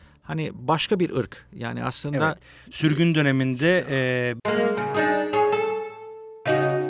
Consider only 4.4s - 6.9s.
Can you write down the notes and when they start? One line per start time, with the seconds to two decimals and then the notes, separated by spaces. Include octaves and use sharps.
4.45 G#3 A#3
4.77 C#3
4.94 D4 D#4 G#4
5.33 G#4 C#5
5.52 A4
6.45 C#3 D#4 F#4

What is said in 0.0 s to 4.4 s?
hani başka bir ırk. Yani aslında evet. sürgün döneminde e,